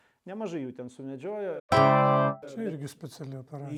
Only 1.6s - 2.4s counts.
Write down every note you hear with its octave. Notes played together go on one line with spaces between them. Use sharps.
C#3 G#3 E4 C5 D5 E5 G5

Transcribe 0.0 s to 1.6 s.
Nemažai jų ten sumedžiojo.